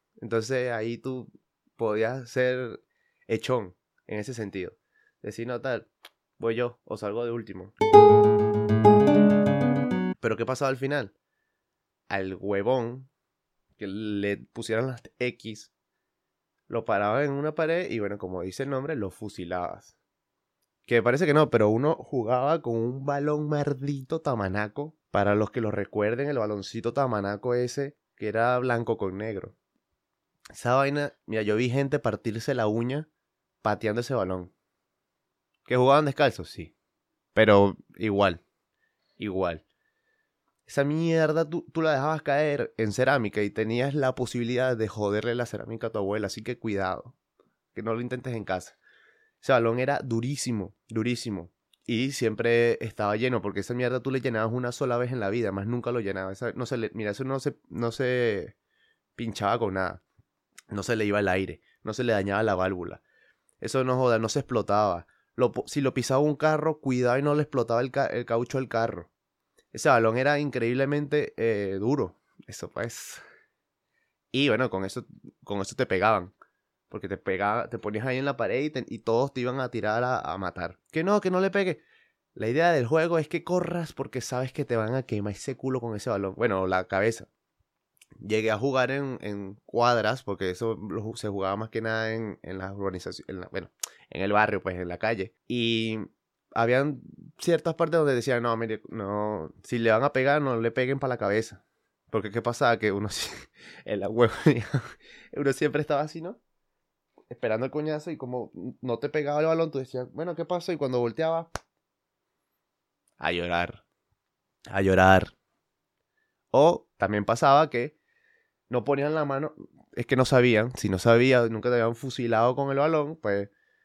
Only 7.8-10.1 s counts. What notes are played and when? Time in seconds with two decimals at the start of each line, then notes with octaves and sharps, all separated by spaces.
7.81 A4
7.93 A2 G#4
8.09 A2
8.24 A2
8.39 A2
8.54 A2
8.69 A2
8.84 G#3 G#4
9.00 C#3
9.07 D4
9.14 G#3
9.30 C#3
9.46 C#3
9.61 B3
9.76 B3
9.91 F#3